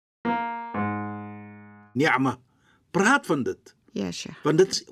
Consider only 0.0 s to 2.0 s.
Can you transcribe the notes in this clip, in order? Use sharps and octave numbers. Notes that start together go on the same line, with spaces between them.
A#3
G#2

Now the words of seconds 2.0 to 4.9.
ni'ma. Praat van dit. Ja, Sheikh. Want dit